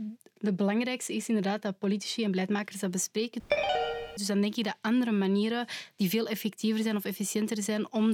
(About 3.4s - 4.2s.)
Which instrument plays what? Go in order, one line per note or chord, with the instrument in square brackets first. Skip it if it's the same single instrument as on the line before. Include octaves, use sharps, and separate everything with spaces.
[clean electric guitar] D5
D#5
G5
F#5
A#4